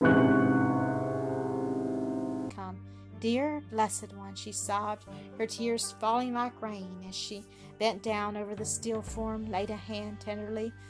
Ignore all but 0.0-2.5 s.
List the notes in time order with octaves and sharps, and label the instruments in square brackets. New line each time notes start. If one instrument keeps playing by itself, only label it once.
[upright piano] A1 G#2 C3 C#4 C#6 F#6